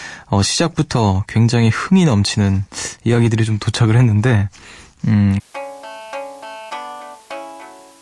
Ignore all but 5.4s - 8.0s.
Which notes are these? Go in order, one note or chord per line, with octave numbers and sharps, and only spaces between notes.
D3 C#4
A3
D3 C#4
A3
D3 B3 D4
A3
C#3 C#4 E4
F#3 A3